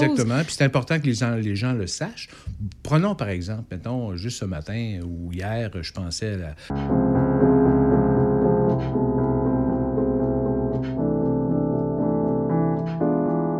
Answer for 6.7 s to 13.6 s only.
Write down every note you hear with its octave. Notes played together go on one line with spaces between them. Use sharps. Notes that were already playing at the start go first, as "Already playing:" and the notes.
Already playing: C#2
C3 F3 G#3 C4
C#2
C3 F3 G#3 C4
C#2
C3 F3 G#3 C4
C#2
C3 F3 G#3 C4
C2
B2 G#3 C4
C2
B2 G#3 C4
C2
B2 G#3 C4
C2
B2 G#3 C4
C3
E3 A3 D4
C3
E3 A3 D4
C3
E3 A3 D4
C3
E3 A3 D4
E3
G#3 B3 D4 F4
E3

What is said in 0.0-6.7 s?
Exactement. Puis c'est important que les gens le sachent. Prenons par exemple, mettons, juste ce matin ou hier, je pensais la-